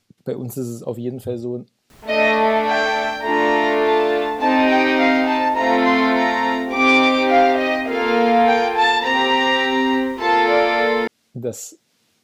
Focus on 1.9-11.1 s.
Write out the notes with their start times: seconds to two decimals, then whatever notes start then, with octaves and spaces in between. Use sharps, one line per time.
2.09 A3 D4 A4 D#5
2.68 G5
3.25 A3 D4 F4 A4 A#5
3.82 A5
4.41 C4 D#4 G4 A5
4.70 G5
4.99 F5
5.27 A5
5.56 A3 C4 F4 A4 A#5
5.86 C6
6.15 A#5
6.73 C4 D#4 G4 D6
7.31 F5
7.59 D#5
7.88 A#3 F4 A4 F5
8.46 G5
8.76 A5
9.04 C4 G4 A#5
10.21 A#3 F4 A4 A5
10.49 D5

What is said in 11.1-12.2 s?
dass